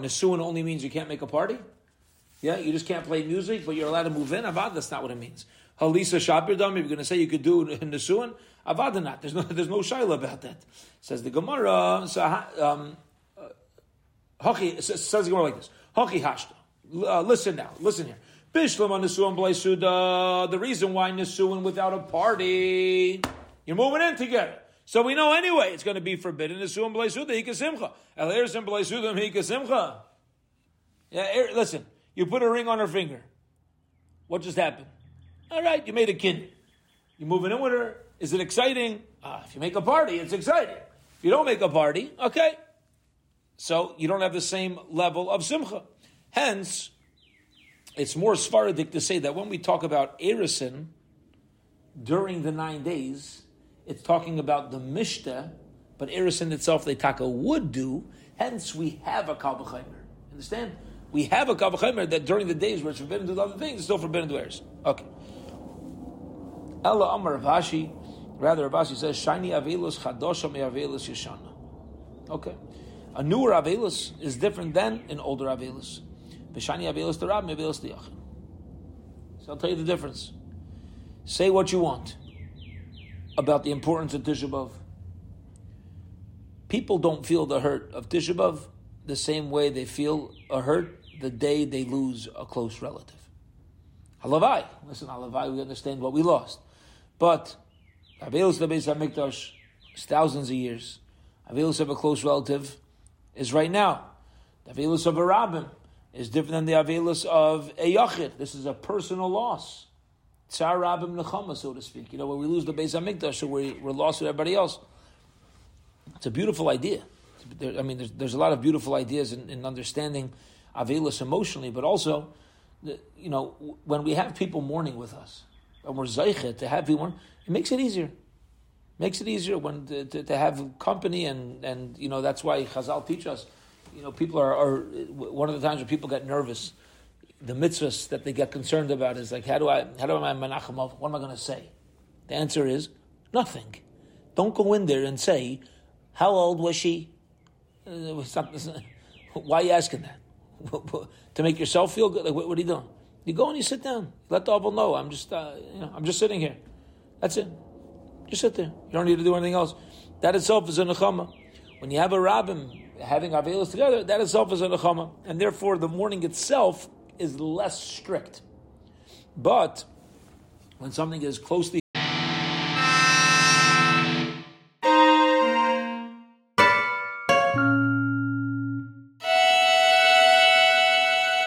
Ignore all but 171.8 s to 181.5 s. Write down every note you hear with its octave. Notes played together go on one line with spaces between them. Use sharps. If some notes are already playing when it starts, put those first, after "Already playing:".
E2 D3
C4 E6
D#4 C5 A#5
A#3
B4 D5 A5 D6 F6 C#7
C#5 F5
A#2 C#4 F6
E5 F#5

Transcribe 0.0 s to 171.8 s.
Nesuin only means you can't make a party? Yeah, you just can't play music, but you're allowed to move in? Avad, that's not what it means. Halisa Shabirdam, you're going to say you could do Nesuin, Avad not. There's no, there's no shaila about that. Says the Gemara, so, um, uh, says the Gemara like this. Haki Hashta. Uh, listen now, listen here. Bishlam on Nesuin Blaisuda, the reason why Nesuin without a party, you're moving in together. So we know anyway it's going to be forbidden. Nesuim b'leisuda hikasimcha. El erisim hikasimcha. Yeah, er, listen. You put a ring on her finger. What just happened? All right, you made a kid. You're moving in with her. Is it exciting? Uh, if you make a party, it's exciting. If you don't make a party, okay. So you don't have the same level of simcha. Hence, it's more Sfaradik to say that when we talk about erison during the nine days, it's talking about the Mishta, but Erison itself, they taka would do. Hence, we have a Kalbachaimer. Understand? We have a Kalbachaimer that during the days where it's forbidden to do other things, it's still forbidden to Eris. Okay. Ella Amar Rav Ashi, rather Rav Ashi says, Shiny Avelus Chadosha Me Avelus Yeshana. Okay. A newer Avelus is different than an older Avelus. Shiny Avelus Tarab, Me Avelus. So I'll tell you the difference. Say what you want about the importance of Tisha B'Av. People don't feel the hurt of Tisha B'Av the same way they feel a hurt the day they lose a close relative. Halavai. Listen, Halavai, we understand what we lost. But Avelus Lebeis HaMikdash is thousands of years. Avelus of a close relative is right now. The Avelus of a rabbin, is different than the Avelus of a Yachid. This is a personal loss. Tsar Rabim Nechama, so to speak. You know, when we lose the Beis HaMikdash, so we, we're lost with everybody else. It's a beautiful idea. There, I mean, there's, there's a lot of beautiful ideas in, in understanding Avelus emotionally, but also, you know, when we have people mourning with us, and we're zeichet to have people, it makes it easier. Makes it easier when to, to, to, have company, and, and you know that's why Chazal teach us. You know, people are, are one of the times when people get nervous. The mitzvahs that they get concerned about is like, how do I, how do I menachem What am I going to say? The answer is nothing. Don't go in there and say, how old was she? Uh, why are you asking that? to make yourself feel good? Like, what, what, are you doing? You go and you sit down. Let the Abel know. I'm just, uh, you know, I'm just sitting here. That's it. Just sit there. You don't need to do anything else. That itself is a nechama. When you have a rabbim having avelos together, that itself is a nechama, and therefore the mourning itself is less strict. But when something is closely